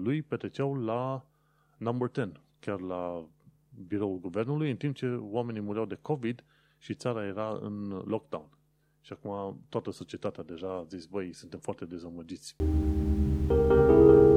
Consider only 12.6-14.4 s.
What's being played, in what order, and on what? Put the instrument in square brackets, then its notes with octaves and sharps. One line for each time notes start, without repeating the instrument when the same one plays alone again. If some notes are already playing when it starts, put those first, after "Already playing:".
Already playing: [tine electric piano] D#2 D#4 G4
C#2
C#2
C#3
C#2 G4 A#4
G4 A#4
C#3
E4 G#4
C#3
G4 A#4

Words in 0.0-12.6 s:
lui petreceau la number 10, chiar la biroul guvernului, în timp ce oamenii mureau de COVID și țara era în lockdown. Și acum toată societatea deja a zis, băi, suntem foarte dezamăgiți